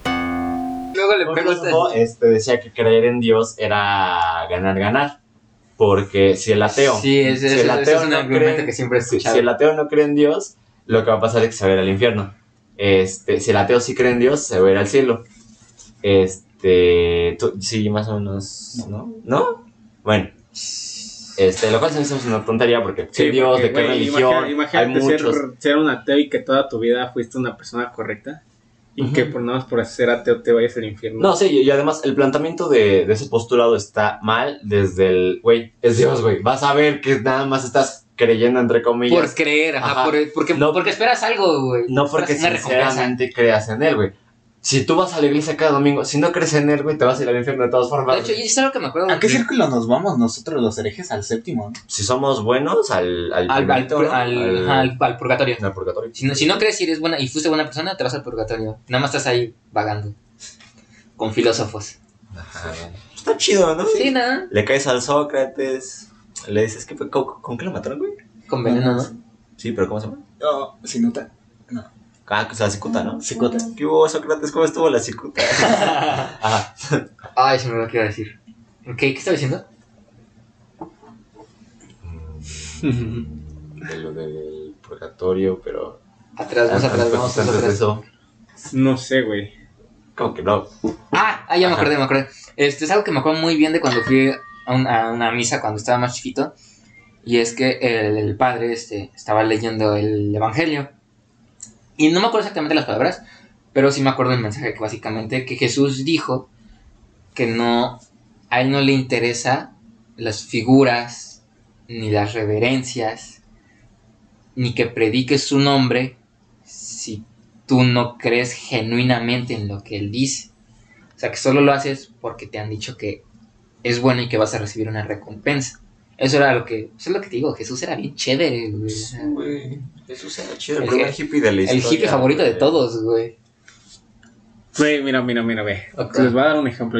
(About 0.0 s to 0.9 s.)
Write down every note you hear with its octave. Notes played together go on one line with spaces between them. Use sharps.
F2 F#5